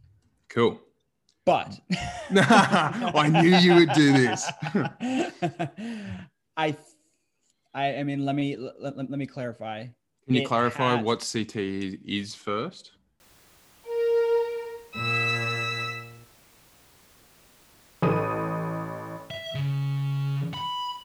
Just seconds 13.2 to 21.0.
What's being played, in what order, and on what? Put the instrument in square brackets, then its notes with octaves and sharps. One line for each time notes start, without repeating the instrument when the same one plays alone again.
[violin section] A#4
[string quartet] A#2 [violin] E6 B6
[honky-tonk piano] A1 A4 D#6 D#7
[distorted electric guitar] E5
C#3
B5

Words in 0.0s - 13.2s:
Cool. But I knew you would do this. I, I, I mean, let me let, let, me clarify. Can you it clarify has, what CTE is first?